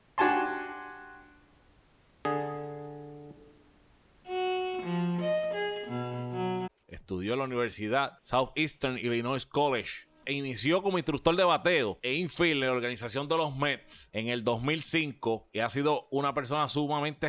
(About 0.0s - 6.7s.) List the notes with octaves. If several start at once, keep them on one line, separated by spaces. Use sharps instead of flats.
D4 F#4 G4 G#5 A5 C6
D3 G#4
F#4
F3
D#5
G#4
B2
F#3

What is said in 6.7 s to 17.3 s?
estudió en la Universidad Southeastern Illinois College e inició como instructor de bateo e infield en la organización de los Mets en el 2005 y ha sido una persona sumamente